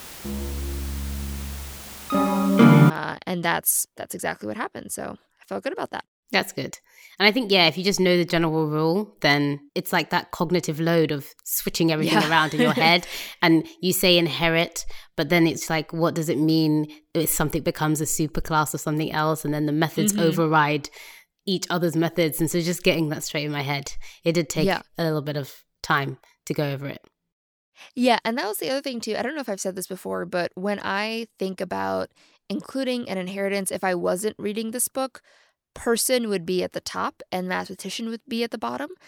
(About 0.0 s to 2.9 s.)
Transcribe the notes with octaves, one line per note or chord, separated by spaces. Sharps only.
C#2
G3 C#4 D#6
D3 E3 A#3